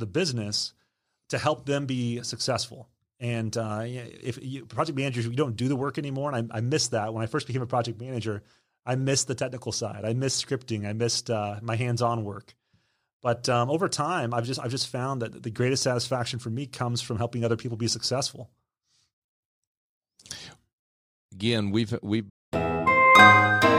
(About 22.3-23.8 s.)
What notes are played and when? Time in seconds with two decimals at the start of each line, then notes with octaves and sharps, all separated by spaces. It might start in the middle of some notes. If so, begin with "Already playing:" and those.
22.53 E2 E5
22.87 C5 C6
23.15 G#2 C#5 F#5 D#6 G6
23.62 F2 A#3 C4 E4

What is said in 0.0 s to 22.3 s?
the business to help them be successful. And uh, if you, project managers, you don't do the work anymore. And I, I missed that when I first became a project manager. I missed the technical side. I missed scripting. I missed uh, my hands-on work. But um, over time, I've just I've just found that the greatest satisfaction for me comes from helping other people be successful. Again, we've we've